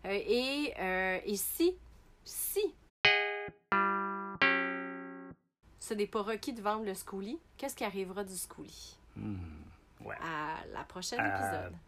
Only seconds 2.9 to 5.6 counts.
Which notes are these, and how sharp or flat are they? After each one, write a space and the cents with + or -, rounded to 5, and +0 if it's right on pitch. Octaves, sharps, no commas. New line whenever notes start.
G#4 -25 D#5 +0 F#5 +5
G3 +0 F4 -40
F#3 -35 C#4 -30 G4 +0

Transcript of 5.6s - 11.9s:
ce n'est pas requis de vendre le schoolie, qu'est-ce qui arrivera du schoolie? Hmm, ouais. À la prochaine À épisode.